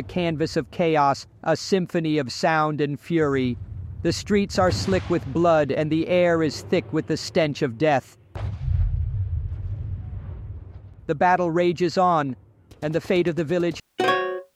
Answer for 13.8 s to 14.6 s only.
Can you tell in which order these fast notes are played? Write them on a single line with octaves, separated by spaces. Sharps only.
F#4 C5 C#5